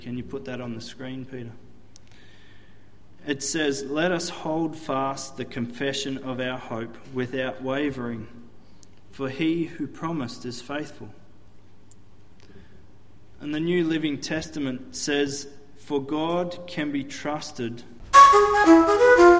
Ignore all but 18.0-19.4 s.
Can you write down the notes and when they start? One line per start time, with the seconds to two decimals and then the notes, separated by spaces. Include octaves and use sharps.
18.14 C#6
18.33 G#4
18.53 G#5
18.65 E4
18.87 G#4
18.99 B4
19.17 F4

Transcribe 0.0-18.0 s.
Can you put that on the screen, Peter? it says, Let us hold fast the confession of our hope without wavering, for he who promised is faithful. And the New Living Testament says, For God can be trusted